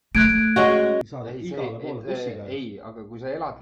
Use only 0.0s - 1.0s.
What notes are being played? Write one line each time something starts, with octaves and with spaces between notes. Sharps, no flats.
A3 F#6 G#6 D7
G#3 C#4 F#4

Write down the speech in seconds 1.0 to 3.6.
saada igale poole bussiga. ei, aga kui sa elad